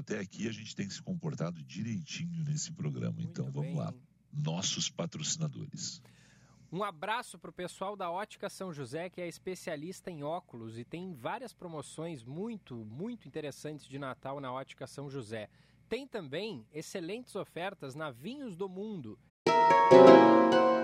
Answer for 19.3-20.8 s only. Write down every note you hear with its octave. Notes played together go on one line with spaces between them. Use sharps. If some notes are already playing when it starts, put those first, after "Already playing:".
A#4 E5
C#5
C3 F#3 C#4 B4
A#3 E4 A#5 C6
C5 F#5